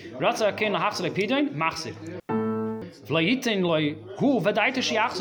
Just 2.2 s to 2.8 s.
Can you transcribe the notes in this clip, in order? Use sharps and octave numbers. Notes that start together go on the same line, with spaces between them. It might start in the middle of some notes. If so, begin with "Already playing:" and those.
A2 A4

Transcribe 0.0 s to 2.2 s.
Ratza kein lahachse lepidoin machsiv.